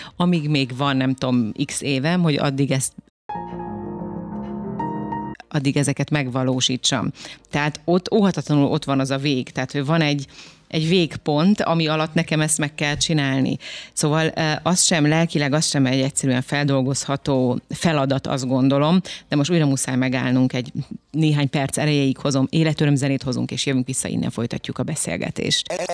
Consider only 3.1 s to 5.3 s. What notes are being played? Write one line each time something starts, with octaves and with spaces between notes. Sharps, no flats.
G#5
A#1 A#5
A#1
G#5
G#2
D#3
A#1
A#1
C#2
C#2
C3
D#3 A#5
C#2
A#5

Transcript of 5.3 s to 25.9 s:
addig ezeket megvalósítsam. Tehát ott óhatatlanul ott van az a vég, tehát hogy van egy, egy végpont, ami alatt nekem ezt meg kell csinálni. Szóval az sem lelkileg, az sem egy egyszerűen feldolgozható feladat, azt gondolom, de most újra muszáj megállnunk egy néhány perc erejéig hozom, életörömzenét hozunk, és jövünk vissza, innen folytatjuk a beszélgetést.